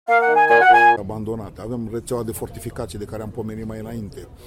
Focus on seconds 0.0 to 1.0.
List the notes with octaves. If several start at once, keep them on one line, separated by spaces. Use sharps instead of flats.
A#3 F5
F#5
D#3
G#5
A#2 G#5
F#5
A#2 G#5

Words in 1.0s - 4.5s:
abandonate, avem rețeaua de fortificații de care am pomenit mai înainte.